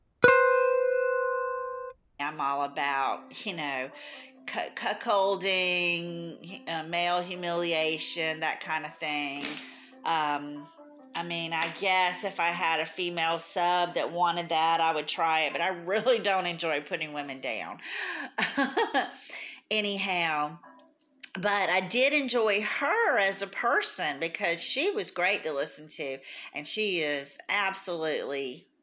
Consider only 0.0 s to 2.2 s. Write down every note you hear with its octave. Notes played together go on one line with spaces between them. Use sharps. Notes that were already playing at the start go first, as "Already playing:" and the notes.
B4 C5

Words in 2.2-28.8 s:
I'm all about, you know, cuckolding, uh, male humiliation, that kind of thing. Um, I mean, I guess if I had a female sub that wanted that, I would try it, but I really don't enjoy putting women down. Anyhow, but I did enjoy her as a person because she was great to listen to, and she is absolutely